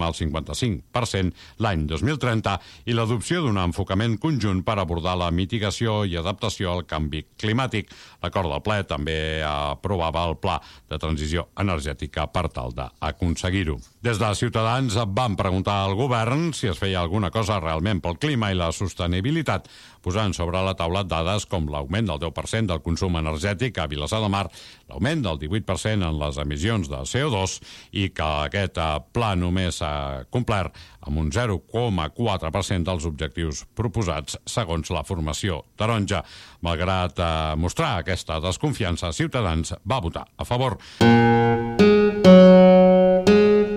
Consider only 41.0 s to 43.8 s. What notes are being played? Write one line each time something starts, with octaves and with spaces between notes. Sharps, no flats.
A#2
G#3
F#3
G#3